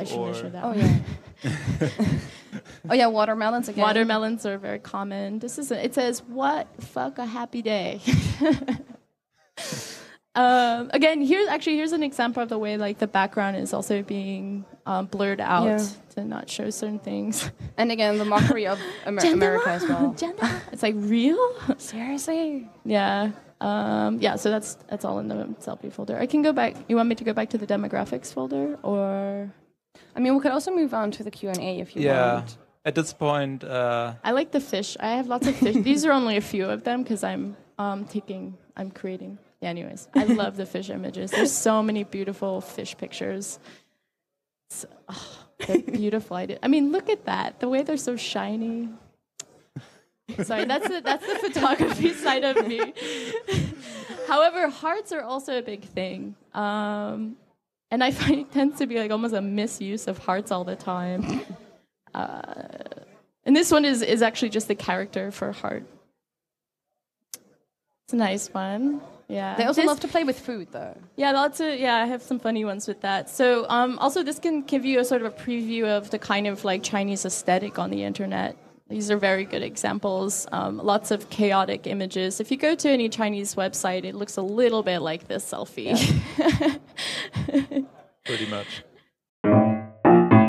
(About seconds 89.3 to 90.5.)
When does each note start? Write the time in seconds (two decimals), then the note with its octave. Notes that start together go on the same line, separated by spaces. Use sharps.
89.44 G#2
89.52 A2
90.05 A#1 A#2
90.31 A2